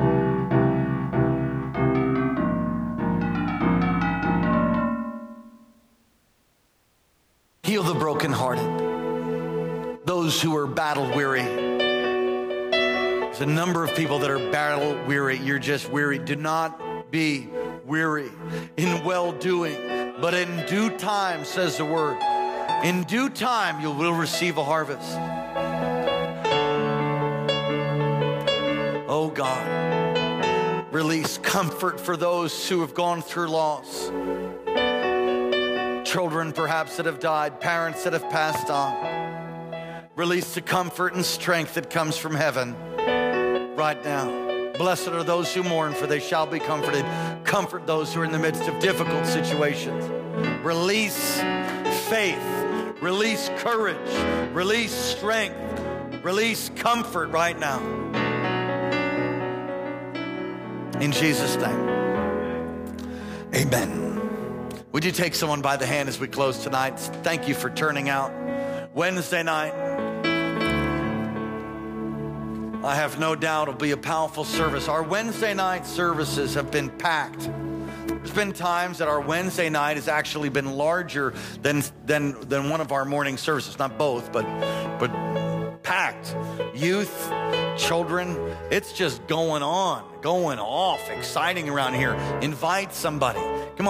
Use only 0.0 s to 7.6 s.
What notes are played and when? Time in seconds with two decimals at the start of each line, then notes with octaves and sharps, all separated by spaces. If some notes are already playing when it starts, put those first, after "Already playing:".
Already playing: C#2 C3 E3 F#3 G3
0.51 C#2 C3 E3 G3
1.13 C#2 C3 E3 G3
1.74 C#2 C3 E3 G3 C4
1.95 C#4
2.15 B3
2.37 A#1 G#2 D#3 A#3
2.98 A#1 G#2 D#3
3.21 D#4
3.35 D4
3.48 C#4
3.60 A#1 G#2 D#3 C4
3.82 C#4
4.01 D#4
4.22 A#1 G#2 D#3 D#4
4.43 A#3
4.53 A3
4.74 A3